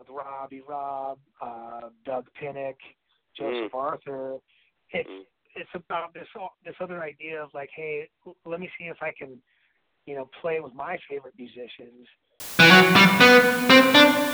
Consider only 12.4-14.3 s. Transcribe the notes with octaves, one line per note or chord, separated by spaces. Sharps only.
E3
F#3
G3
B3
C4
D4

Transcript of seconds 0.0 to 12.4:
with Robbie Robb, uh, Doug Pinnick, Joseph Arthur, it's Mm. It's about this this other idea of like, hey, let me see if I can, you know, play with my favorite musicians